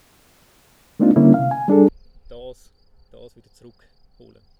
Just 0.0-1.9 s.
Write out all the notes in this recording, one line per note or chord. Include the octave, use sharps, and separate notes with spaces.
G#3 A#3 C4 D4 D#4 F4
D3 G3 A#3 C#4 E4
C3 F5
G#5
G3 D4 G#4 A4